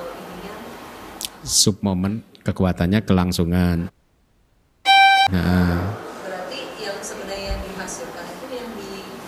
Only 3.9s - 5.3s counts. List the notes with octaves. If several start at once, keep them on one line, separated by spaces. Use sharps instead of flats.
G5